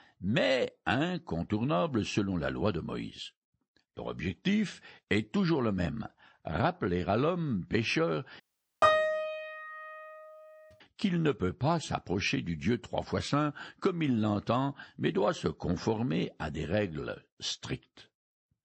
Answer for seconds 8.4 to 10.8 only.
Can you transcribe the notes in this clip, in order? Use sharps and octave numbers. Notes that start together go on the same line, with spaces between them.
D#5 D#6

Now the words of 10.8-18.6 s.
qu'il ne peut pas s'approcher du Dieu trois fois saint comme il l'entend, mais doit se conformer à des règles strictes.